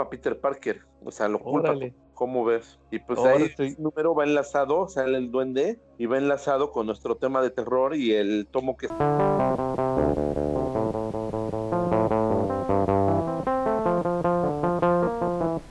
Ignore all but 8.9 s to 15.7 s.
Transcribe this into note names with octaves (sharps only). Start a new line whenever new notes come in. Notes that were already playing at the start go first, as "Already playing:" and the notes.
Already playing: E4
D3
G3
C3
C3
C3
D2
D2
D2
C3
A2
A2
A2
A2
A2
F3
A2
A2
G2
C4
G2
G2
E3
C4
C4
A3
F3
F3
F3
D3
F3
F3
A#3
F3
E3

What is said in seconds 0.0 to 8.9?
a Peter Parker. O sea, lo culpa Órale. ¿Cómo ves? Y pues Ahora ahí estoy- el número va enlazado, sale el duende y va enlazado con nuestro tema de terror y el tomo que